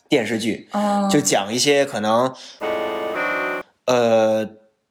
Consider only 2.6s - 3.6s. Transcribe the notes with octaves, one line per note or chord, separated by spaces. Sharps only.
F2 A2 G#3 D#4 D5 F#5
E3 F#3 C4 D4 D#4 F#4